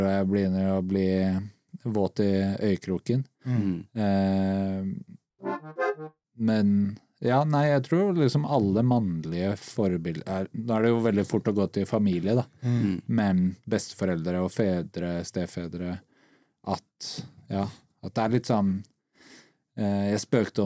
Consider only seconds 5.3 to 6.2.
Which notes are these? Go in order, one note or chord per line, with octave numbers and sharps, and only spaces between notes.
C3 G3 D4 F4
D#3
B3 F4 G#4 C5
D#3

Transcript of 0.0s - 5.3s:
og jeg begynner å bli våt i øyekroken. Mm. Eh,